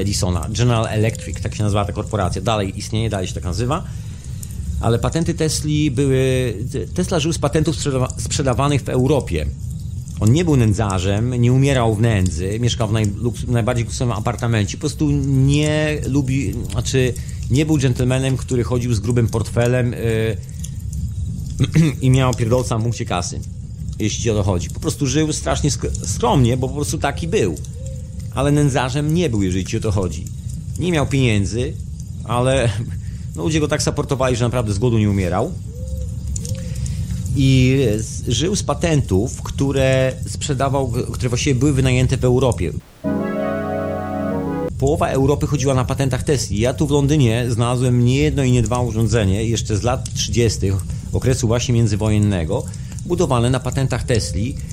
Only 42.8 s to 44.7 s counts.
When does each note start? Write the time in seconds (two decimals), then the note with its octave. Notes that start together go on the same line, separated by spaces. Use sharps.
43.04 F#2 D#3 G#3 C#4 B4 D#5
43.20 C#5 E5
43.35 D#5 F#5
44.30 E2 D#3 F#3 C#4 A#4 C#5
44.45 G#4 B4